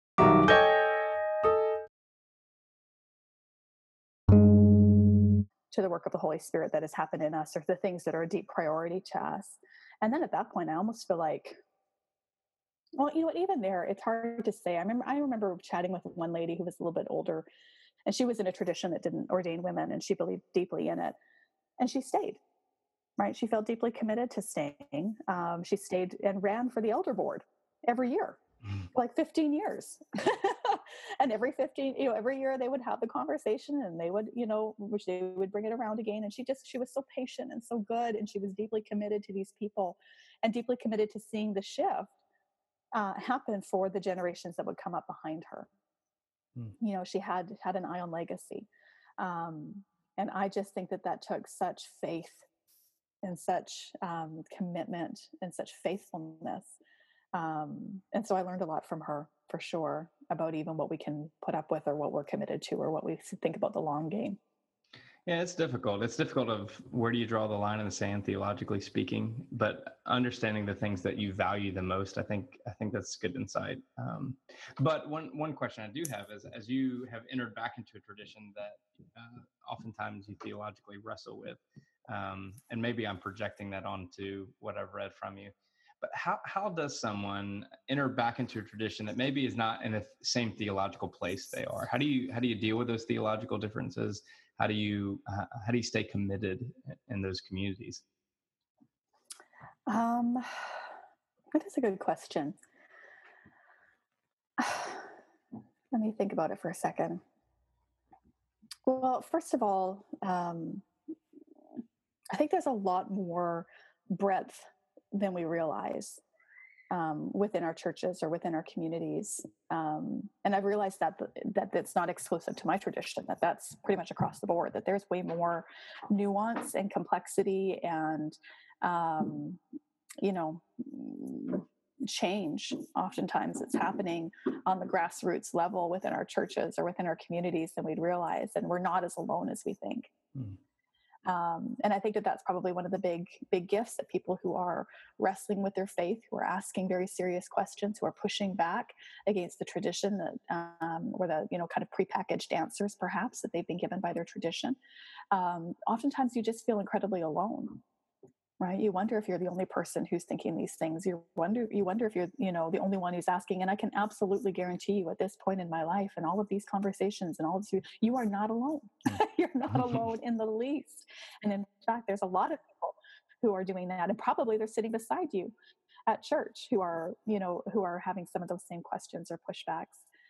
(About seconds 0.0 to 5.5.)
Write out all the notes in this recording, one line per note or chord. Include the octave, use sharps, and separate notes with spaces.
B1 D#3 G3 F#4 E5 A#5 D6
A4 C#5 D#5 G5 G#5 G6
A4 D#6
G2 G#3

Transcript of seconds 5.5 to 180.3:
to the work of the Holy Spirit that has happened in us, or the things that are a deep priority to us. And then at that point, I almost feel like, well, you know what? Even there, it's hard to say. I remember I remember chatting with one lady who was a little bit older, and she was in a tradition that didn't ordain women, and she believed deeply in it, and she stayed right? She felt deeply committed to staying. Um, she stayed and ran for the elder board every year, mm. like 15 years. and every 15, you know, every year they would have the conversation and they would, you know, which they would bring it around again. And she just, she was so patient and so good. And she was deeply committed to these people and deeply committed to seeing the shift uh, happen for the generations that would come up behind her. Mm. You know, she had had an eye on legacy. Um, and I just think that that took such faith and such um, commitment and such faithfulness. Um, and so I learned a lot from her for sure about even what we can put up with or what we're committed to or what we think about the long game. Yeah, it's difficult. It's difficult of where do you draw the line in the sand theologically speaking, but understanding the things that you value the most, I think I think that's good insight. Um, but one one question I do have is as you have entered back into a tradition that uh, oftentimes you theologically wrestle with, um, and maybe I'm projecting that onto what I've read from you. But how how does someone enter back into a tradition that maybe is not in the same theological place they are? How do you how do you deal with those theological differences? How do you uh, how do you stay committed in those communities? Um, that is a good question. Let me think about it for a second. Well, first of all, um, I think there's a lot more breadth than we realize um, within our churches or within our communities. Um, and I've realized that that that's not exclusive to my tradition. That that's pretty much across the board. That there's way more nuance and complexity and um, you know change oftentimes it's happening on the grassroots level within our churches or within our communities than we'd realize and we're not as alone as we think mm. Um, and I think that that's probably one of the big, big gifts that people who are wrestling with their faith, who are asking very serious questions, who are pushing back against the tradition that, um, or the, you know, kind of prepackaged answers perhaps that they've been given by their tradition. Um, oftentimes you just feel incredibly alone right? You wonder if you're the only person who's thinking these things. You wonder you wonder if you're you know the only one who's asking. And i can absolutely guarantee you at this point in my life and all of these conversations and all of you you are not alone. Mm. you're not alone in the least. And in fact there's a lot of people who are doing that. And probably they're sitting beside you at church who are you know who are having some of those same questions or pushbacks